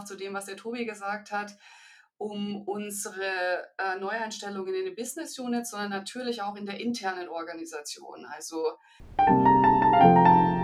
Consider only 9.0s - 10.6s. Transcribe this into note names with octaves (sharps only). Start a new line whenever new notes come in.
G5
C3 G3 A#3 A5
A#5
A5
A5
F5
C3 F3 A3 G5
A#5
A5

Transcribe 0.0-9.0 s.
zu dem, was der Tobi gesagt hat, um unsere äh, Neueinstellungen in den Business Units, sondern natürlich auch in der internen Organisation. Also